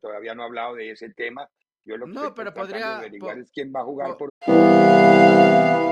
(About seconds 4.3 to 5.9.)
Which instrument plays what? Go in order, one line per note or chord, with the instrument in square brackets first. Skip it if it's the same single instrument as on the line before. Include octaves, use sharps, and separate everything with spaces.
[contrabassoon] C2 [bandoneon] E3 B3 [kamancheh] F5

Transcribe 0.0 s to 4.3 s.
todavía no he hablado de ese tema. Yo lo que no, pero podría averiguar es quién va a jugar por